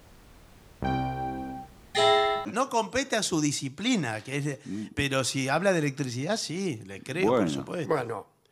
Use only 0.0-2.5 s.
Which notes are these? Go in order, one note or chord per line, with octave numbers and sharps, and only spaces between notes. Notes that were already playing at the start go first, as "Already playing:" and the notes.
C2 G5
E4 G#4 G5 A6 A#6 C7